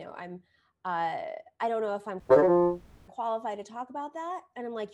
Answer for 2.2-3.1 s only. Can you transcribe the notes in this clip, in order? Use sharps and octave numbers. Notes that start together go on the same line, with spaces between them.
C3
D3
F#3
F3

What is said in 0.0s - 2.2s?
know, I'm uh, I don't know if I'm